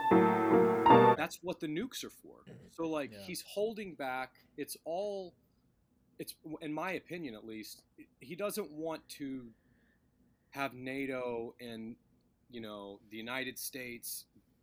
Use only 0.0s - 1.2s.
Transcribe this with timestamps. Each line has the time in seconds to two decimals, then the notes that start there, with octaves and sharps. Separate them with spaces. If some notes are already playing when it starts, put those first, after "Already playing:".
Already playing: A5
0.11 A2 F#3 A#3
0.51 A2 F#3 A#3
0.86 A#5
0.90 B2 G3 A#3 A5